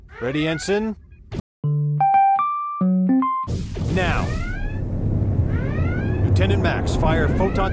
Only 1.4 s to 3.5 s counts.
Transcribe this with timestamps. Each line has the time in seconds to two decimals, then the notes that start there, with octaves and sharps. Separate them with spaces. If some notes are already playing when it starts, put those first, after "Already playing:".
1.64 D3
2.01 G5
2.14 G5
2.39 D6
2.81 F#3
3.09 C4
3.22 C6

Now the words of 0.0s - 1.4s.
Ready, Ensign?